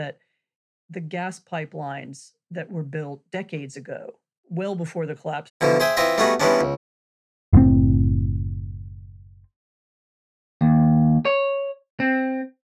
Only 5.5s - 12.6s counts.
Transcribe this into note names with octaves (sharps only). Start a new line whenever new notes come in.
B2 D3 E3 F3
G#4 C5 E5 G5 G#5
E3 C4 F4 D#5 E5
G3 A3 B3 D#4 F#4 G#4
E3 G3 G#3 B3 C#4 D4
C#2
F#1 A2 C3 C4
D#2
C#5
C4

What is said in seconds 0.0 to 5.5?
that the gas pipelines that were built decades ago, well before the collapse